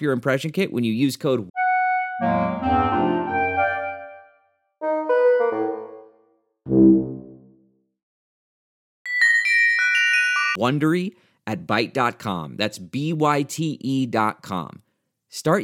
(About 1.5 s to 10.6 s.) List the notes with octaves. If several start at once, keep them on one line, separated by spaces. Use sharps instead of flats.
F#5
E2 A2 F#3 G#3 A#3
E2 G2 C4
C3 F3 A3 D4 D#4 F4
F#2 G5
D5 F5 G5
D#4
B4
A#3
A2
C2
B6
A#6
D7
F#6
F7
D#7
D6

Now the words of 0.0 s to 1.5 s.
your impression kit when you use code